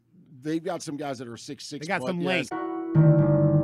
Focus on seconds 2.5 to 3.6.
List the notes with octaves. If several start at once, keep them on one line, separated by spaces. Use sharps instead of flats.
E4 F#4 A#4 F#5
D3 D#3 A3 C4 E4
G1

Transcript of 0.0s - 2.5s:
they've got some guys that are six six. They got some yeah, length.